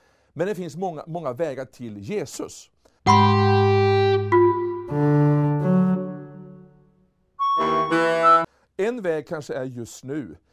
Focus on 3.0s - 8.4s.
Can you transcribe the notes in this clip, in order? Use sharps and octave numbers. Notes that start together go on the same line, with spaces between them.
G#2 G4 F#5 B5 C6
F4
D3
F#3
C#6
D#2 E3
E3
E6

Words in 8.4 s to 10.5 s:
En väg kanske är just nu,